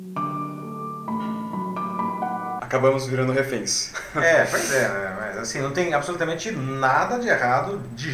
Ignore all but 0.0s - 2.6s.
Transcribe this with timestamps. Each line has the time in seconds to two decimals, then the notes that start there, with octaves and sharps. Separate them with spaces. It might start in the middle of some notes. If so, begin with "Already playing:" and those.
Already playing: F#3
0.16 D3 D6
0.62 A3
1.08 A1 B5
1.53 F#3 B5
1.76 D6
1.99 A2 B5
2.22 F#5